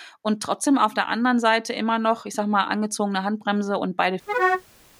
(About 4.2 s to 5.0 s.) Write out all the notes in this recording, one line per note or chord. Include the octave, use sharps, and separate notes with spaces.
G#4
B4
F#4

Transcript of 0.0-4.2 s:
und trotzdem auf der anderen Seite immer noch, ich sag mal, angezogene Handbremse und beide